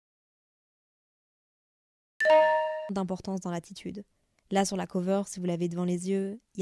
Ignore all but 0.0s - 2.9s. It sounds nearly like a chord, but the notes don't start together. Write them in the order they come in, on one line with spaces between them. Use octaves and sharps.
A6 D#5 A#5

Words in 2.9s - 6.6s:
d'importance dans l'attitude. Là, sur la cover, si vous l'avez devant les yeux, il